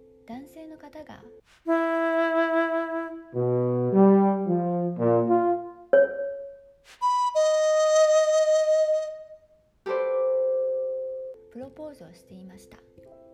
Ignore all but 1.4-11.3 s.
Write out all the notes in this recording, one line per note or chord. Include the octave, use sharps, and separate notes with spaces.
E4
B2
G3
F3
A#2
F4
C#5
B5
D#5
G4 A4 B4 C5 D5